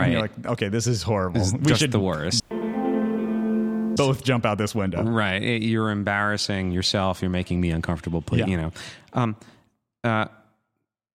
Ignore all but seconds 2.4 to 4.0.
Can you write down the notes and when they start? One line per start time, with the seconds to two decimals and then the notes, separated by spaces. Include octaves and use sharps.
2.51 A#2 A3
2.54 F3
2.62 A3
2.74 C4
2.84 A#2 F3 A3
3.02 A3
3.18 A2 F3 A3
3.52 A2 F3